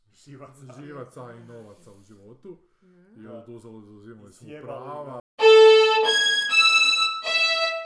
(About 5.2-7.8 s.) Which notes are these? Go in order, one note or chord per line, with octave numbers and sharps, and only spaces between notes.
A4
G#6
E6
E5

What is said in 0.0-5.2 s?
Živac. živaca i novaca u životu. Mhm. I Da. oduzelo, oduzimali I su prava